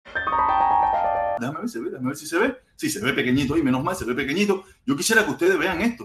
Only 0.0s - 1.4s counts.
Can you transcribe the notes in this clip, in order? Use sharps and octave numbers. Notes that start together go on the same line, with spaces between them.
G6 A6
C#6 D#6
A#5
A5 B5
G5 A5
G#5 A#5
G#5 A#5
G5 A5
D#5 F5
D5
D5